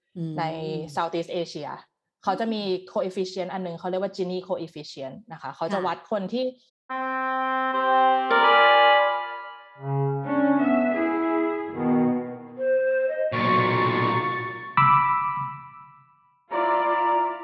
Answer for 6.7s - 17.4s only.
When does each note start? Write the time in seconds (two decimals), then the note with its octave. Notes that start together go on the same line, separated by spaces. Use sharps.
6.90 C4 G5
7.73 C4 G4 C5
8.30 F4 A#4 D5
8.43 G#5 B5 F6
9.78 C#3
10.26 C#4 D4
10.60 B3 E5
10.95 E4 G#4
11.72 B2 D#3
12.58 C5
13.09 D#5
13.32 B1 A#2 F#4 C#6 A6
14.77 B5 D6 E6
16.51 E4 F4 D5 A#5